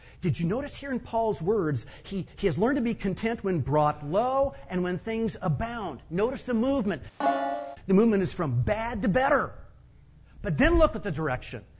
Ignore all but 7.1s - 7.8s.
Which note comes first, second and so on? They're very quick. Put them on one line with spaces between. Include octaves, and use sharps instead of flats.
D4 C#4 F5